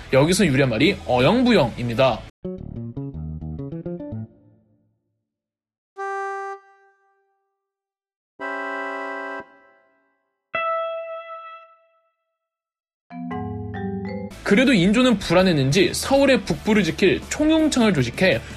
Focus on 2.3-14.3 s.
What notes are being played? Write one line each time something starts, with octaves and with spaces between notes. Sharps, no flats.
F#3
D1
A#2
C#3
D#2
D#2
C#3
E3
F3
D4
A2
G4
C#4 G4 C5 E5 B5
E5
F3 B3
E2 G#2 G#3 F#5
F#3 G3 G4
G#3 B4 C5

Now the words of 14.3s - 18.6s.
그래도 인조는 불안했는지 서울의 북부를 지킬 총용청을 조직해